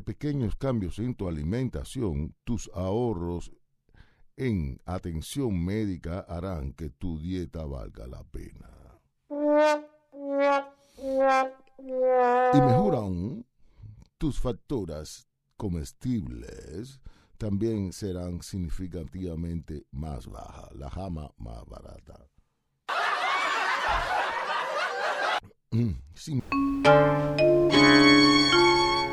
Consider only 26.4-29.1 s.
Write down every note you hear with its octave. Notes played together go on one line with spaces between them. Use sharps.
C#4
D3 A4 C5 D5 G#5 F6
F4 D#5
C#3 G#3 D4 E4 C#6
F4 A5